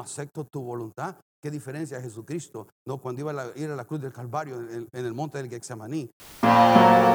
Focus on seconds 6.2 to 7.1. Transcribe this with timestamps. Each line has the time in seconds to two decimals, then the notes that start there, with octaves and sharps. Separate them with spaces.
6.43 F2 A#2
6.75 F#3 A#3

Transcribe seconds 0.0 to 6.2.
acepto tu voluntad. ¿Qué diferencia Jesucristo? No, cuando iba a ir a la cruz del Calvario en el, monte del Getsemaní